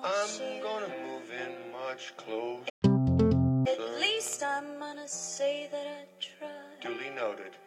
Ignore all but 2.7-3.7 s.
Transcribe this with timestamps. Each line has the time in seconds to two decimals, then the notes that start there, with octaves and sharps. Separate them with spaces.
2.84 C3 G3
3.07 F2
3.19 A3
3.31 C3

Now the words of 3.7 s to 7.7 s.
At least I'm gonna say that I tried. Duly noted.